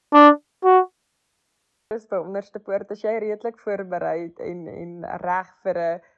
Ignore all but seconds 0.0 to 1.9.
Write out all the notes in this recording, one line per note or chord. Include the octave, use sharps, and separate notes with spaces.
D4
F#4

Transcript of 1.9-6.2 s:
is by onderste poort, as jy redelik voorberei en en reg vir 'n